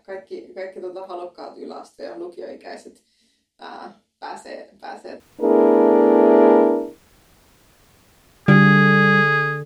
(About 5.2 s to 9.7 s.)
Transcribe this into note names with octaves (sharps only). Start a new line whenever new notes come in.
A3 B3 D4 E4 G#4 A#4
D3 G3 G#4